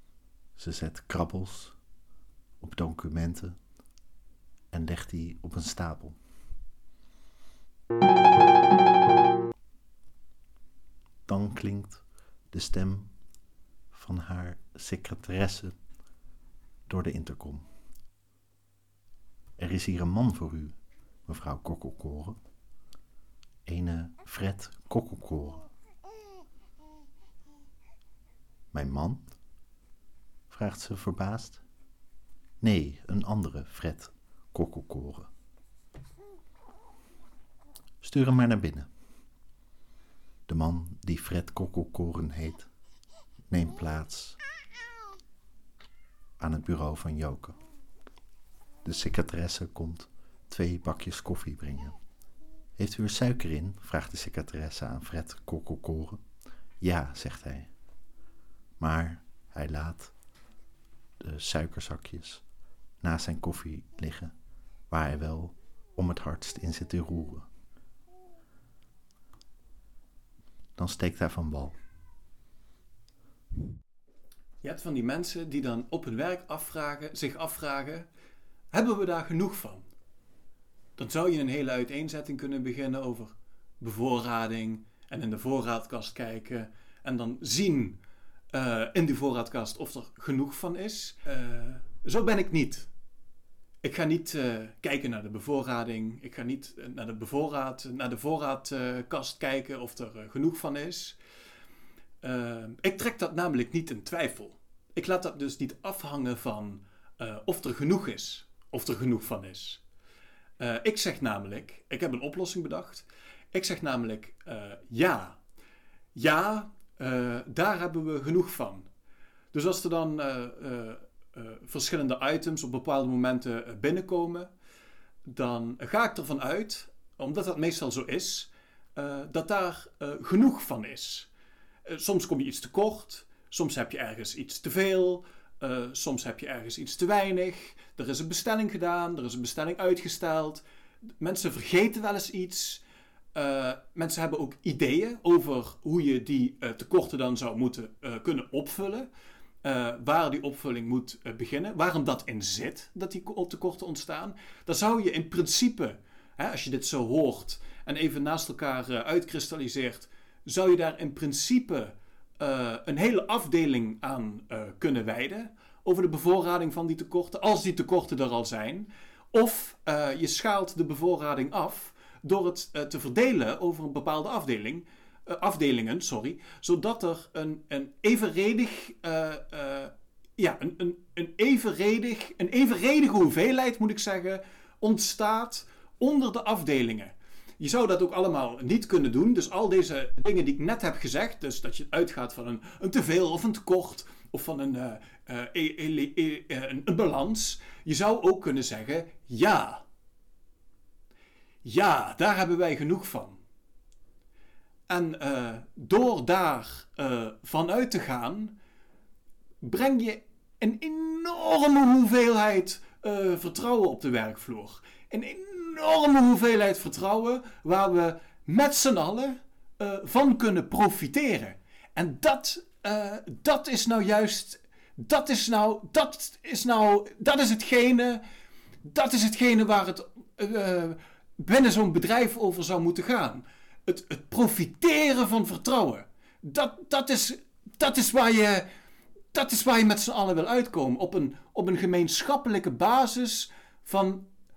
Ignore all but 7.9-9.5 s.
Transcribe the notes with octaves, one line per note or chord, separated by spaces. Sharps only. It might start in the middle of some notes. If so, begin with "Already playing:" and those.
Already playing: A#2
F#3 G5
G#5
G5
G#5
G5
A#2 G#5
G5
G#5
G5
F#3 G#5
G5
G#5
G5
G#5
A#2 G5
G#5
G5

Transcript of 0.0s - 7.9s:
Ze zet krabbels op documenten en legt die op een stapel.